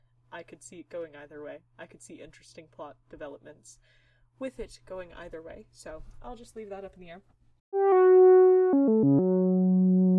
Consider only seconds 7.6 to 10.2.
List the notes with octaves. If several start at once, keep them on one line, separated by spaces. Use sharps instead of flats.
G4
F#4
C#4
A3
C#3
F#3